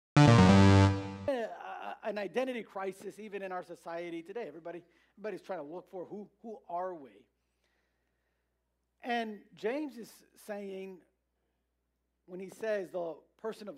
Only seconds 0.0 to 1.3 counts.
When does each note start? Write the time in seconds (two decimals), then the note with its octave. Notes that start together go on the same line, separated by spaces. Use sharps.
0.17 D3
0.27 A#2
0.38 F#2
0.49 G2